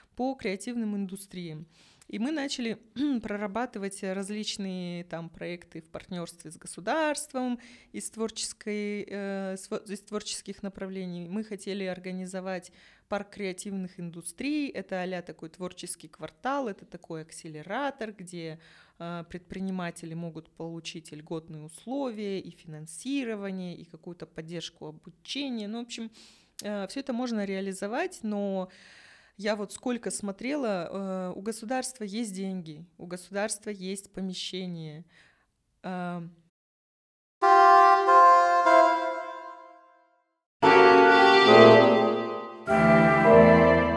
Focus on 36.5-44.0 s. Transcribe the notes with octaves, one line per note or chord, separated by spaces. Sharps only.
F4 G4
F4 C5
E4 C5 F5
A#3 C#4 F#4 G4 A4 F5
G4
A#2 A3 C4 G#4
D2 E3 G4 E5 F6
E2 A3 A#4 C5 D5 A5 B5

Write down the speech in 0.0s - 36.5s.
по креативным индустриям. И мы начали прорабатывать различные там проекты в партнерстве с государством из, творческой, э, из творческих направлений. Мы хотели организовать парк креативных индустрий. Это а такой творческий квартал, это такой акселератор, где э, предприниматели могут получить льготные условия и финансирование, и какую-то поддержку обучения. Ну, в общем, все это можно реализовать, но я вот сколько смотрела, э, у государства есть деньги, у государства есть помещение. Э,